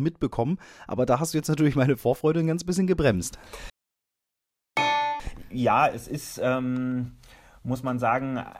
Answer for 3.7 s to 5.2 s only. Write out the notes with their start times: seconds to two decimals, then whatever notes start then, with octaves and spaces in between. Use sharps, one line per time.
4.77 D4 C#7 D#7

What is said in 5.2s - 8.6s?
Ja, es ist. Ähm muss man sagen,